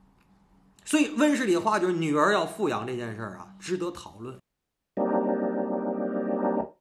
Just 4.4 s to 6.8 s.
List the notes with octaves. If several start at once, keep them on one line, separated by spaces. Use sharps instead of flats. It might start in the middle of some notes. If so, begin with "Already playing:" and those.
F#3 G3 A#3 C4 D4 D#4